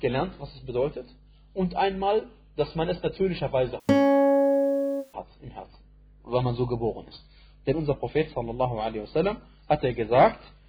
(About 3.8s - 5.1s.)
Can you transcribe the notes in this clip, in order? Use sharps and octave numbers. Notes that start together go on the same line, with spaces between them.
C#4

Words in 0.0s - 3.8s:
gelernt, was es bedeutet. Und einmal, dass man es natürlicherweise